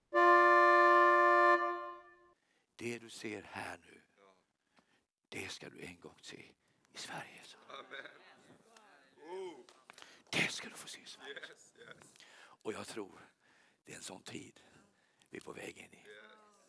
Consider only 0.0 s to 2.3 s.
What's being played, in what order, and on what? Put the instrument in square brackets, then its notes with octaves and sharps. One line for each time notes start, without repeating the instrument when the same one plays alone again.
[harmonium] F4 D5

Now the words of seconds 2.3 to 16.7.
Det du ser här nu, det ska du en gång se i Sverige. Så. Det ska du få se i Sverige. Och jag tror det är en sån tid vi är på väg in i.